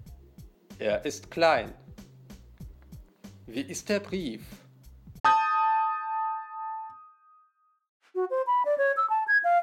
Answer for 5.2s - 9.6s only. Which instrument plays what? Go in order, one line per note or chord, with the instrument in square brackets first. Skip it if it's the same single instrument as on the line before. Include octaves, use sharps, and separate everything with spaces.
[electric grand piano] A5 D#6 G6
[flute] F#4
C5
B5
D5
C#5
E6
A5
G#6
F5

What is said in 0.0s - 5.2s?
Er ist klein. Wie ist der Brief?